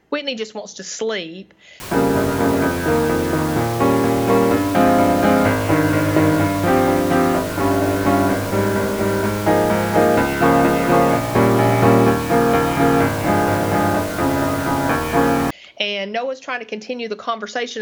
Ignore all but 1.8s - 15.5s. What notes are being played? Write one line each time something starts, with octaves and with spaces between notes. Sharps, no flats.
F2 C#3 G3 A#3
G1
F2 C#3 G3 A#3
F2
D#3 A#3
F2
D#3 A#3
A#2
G3 A#3 C#4
A#2
G3 A#3 C#4
G2
F3 G#3 C4 F4
G2
F3 G#3 C4 F4
G#1
G2 D#3
G#1
G2 D#3
G2
F3 C4 G4
G2
F3 C4 G4
G1
G2 G3 C#4 F4
G1
G2 G3 C#4 F4
G#1
G#2 G3
G#1
G#2 G3
G#2
F3 A#3 D#4 G#4
G#2
F3 A#3 D#4 G#4
C#2
C#3 F3 A#3 C#4
C#2
C#3 F3 A#3 C#4
A#1
A#2 G3 A#3 C#4
A#1
A#2 G3 A#3 C#4
D#2
C#3 F3 A#3
D#2
C#3 F3 A#3
G#1
G2 F3 G#3
G#1
G2 F3 G#3
G1
F2 C#3
G1
F2 C#3
D#2
C#3 F3 A#3 C#4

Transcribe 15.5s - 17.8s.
And Noah's trying to continue the conversation.